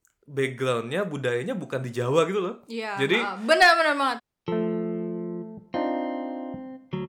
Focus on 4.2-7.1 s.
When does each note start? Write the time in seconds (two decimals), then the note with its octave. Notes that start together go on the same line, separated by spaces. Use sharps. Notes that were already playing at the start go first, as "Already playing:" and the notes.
4.48 F3 A3 A4
5.74 C4 D4 D#4 F4
6.93 D2 F#3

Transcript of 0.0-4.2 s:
backgroundnya budayanya bukan di Jawa gitu loh Iya, Jadi- ah, benar-benar banget.